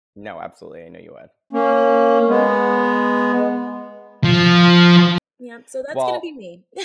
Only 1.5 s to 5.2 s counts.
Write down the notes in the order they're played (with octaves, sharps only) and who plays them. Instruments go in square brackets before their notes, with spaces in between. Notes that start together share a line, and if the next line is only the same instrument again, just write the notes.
[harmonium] A#3 C#4
G#3 B3
[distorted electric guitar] F3